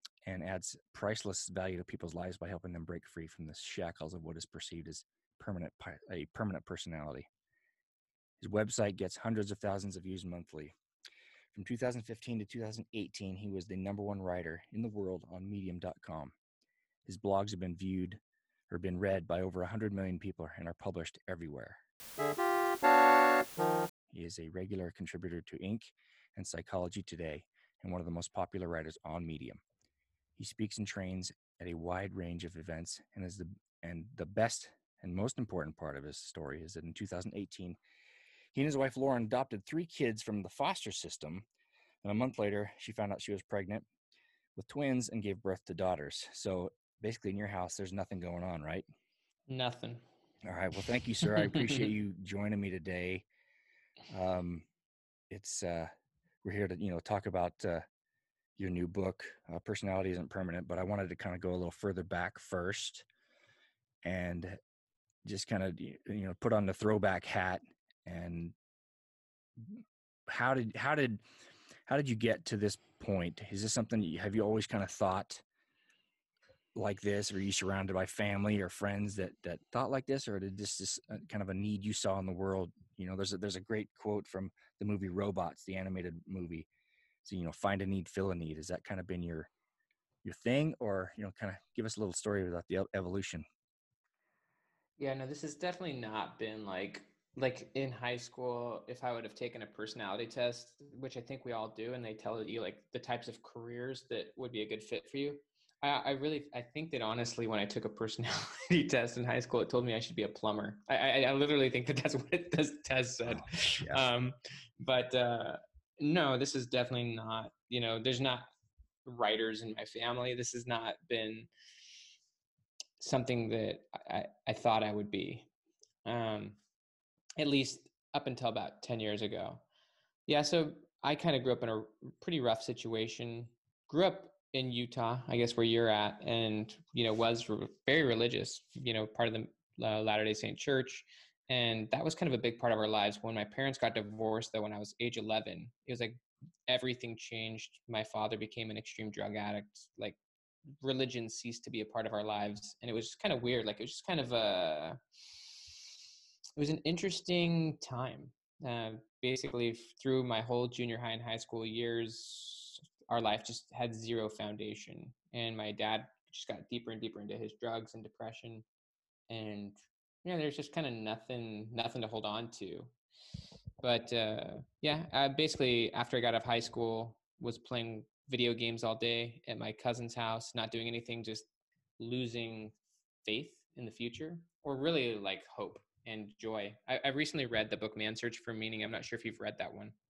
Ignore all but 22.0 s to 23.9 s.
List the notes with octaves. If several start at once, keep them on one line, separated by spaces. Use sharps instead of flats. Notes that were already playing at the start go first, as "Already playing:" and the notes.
D3 G#4 E5
F4 G4
B3 D4 F#4 C#5 F5 A5
D#3 F3